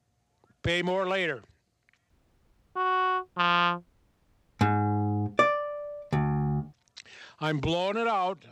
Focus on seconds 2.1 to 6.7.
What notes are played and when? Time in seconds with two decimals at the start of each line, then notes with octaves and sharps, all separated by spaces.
2.77 F#4
3.38 F3
4.61 G#2
5.39 D5
6.13 D2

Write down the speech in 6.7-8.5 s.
I'm blowing it out.